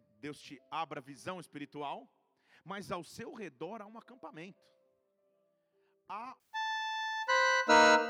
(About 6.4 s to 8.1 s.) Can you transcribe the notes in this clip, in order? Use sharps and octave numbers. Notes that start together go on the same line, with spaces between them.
A5
C5 B5 F#6
A#3 D#4 B4 E6 F6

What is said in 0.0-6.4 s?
Deus te abra visão espiritual, mas ao seu redor há um acampamento. Há